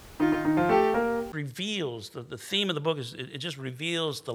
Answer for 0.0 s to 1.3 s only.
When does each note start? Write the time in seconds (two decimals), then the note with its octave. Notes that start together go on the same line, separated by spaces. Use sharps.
0.20 D#3 D#4 F4
0.32 D#3 D#4
0.45 D#3 D#4
0.57 F3 F4
0.69 A3 G4 A4
0.94 A#3 A#4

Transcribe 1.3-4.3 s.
reveals the, the theme of the book is it, it just reveals the